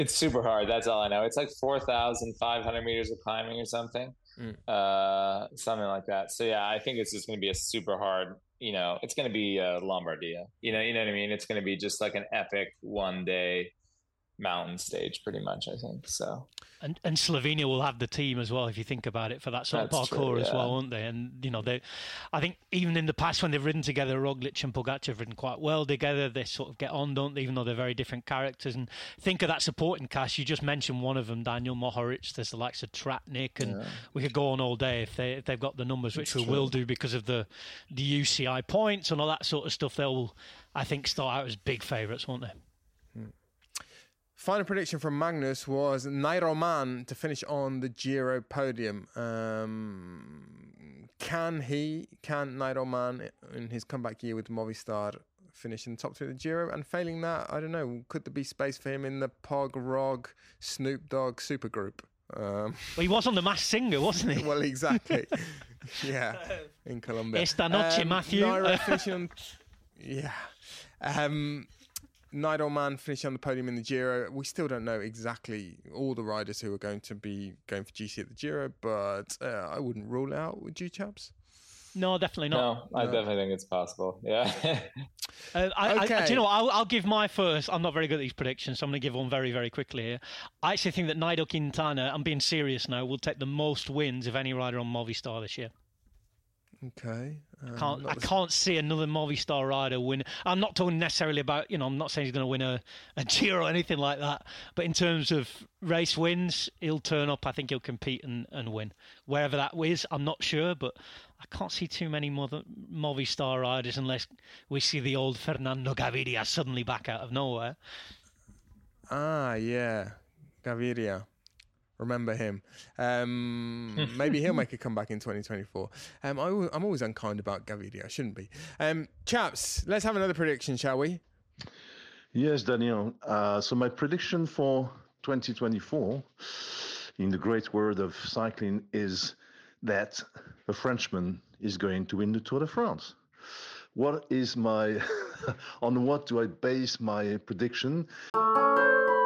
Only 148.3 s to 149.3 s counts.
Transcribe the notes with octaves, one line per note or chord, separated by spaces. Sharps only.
A3
C#4
C5
B5